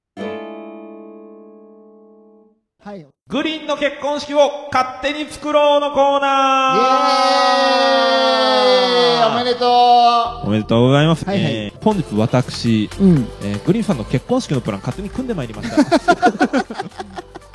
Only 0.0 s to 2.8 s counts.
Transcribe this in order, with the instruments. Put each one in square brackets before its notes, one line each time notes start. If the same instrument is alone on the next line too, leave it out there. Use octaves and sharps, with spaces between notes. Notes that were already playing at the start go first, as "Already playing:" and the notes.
[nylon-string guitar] G#3 A3 D4 E4 F4